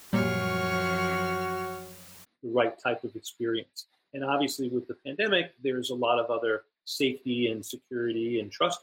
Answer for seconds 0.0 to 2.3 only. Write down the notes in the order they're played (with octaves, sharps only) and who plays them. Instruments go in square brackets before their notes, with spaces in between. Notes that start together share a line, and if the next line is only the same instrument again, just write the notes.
[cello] F#2 F3 [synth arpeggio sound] A#2 G3 [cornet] F#4 [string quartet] C#5 F6